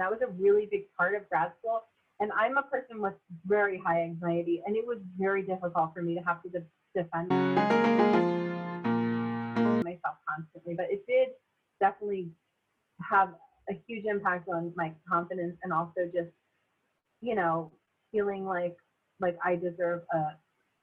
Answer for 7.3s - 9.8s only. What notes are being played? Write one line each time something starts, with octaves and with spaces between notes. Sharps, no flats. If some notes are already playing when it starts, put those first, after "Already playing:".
Already playing: C#3 F#3 C#4 F#4
G#3 G#4
A#3 A#4
A#3 A#4
G#3 G#4
F3 F4
A#2 A#3
A#2 A#3
G#3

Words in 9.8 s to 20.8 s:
myself constantly. But it did definitely have a huge impact on my confidence, and also just, you know, feeling like like I deserve a,